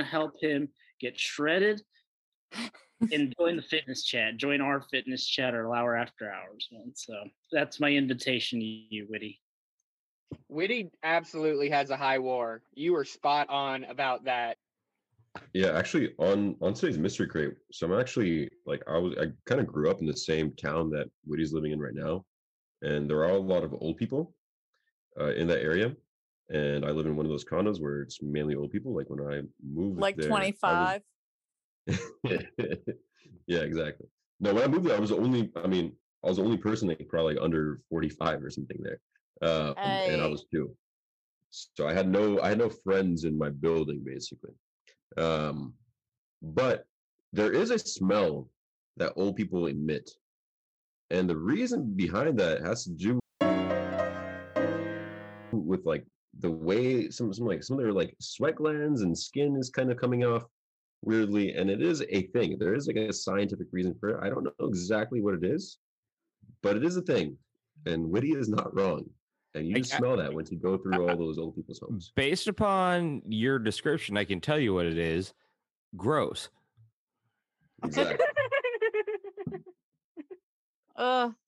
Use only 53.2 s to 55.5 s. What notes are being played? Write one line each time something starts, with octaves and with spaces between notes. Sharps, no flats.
F#2 D#3 F#3 C#5 E5
C5 D#5
E5
C5 D#5
G#2 E3 C5 D#5